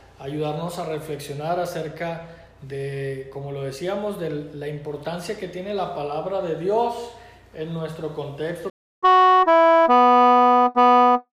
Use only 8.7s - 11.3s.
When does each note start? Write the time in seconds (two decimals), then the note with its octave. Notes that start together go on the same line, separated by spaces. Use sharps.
9.04 F#4
9.47 E4
9.89 B3
10.76 B3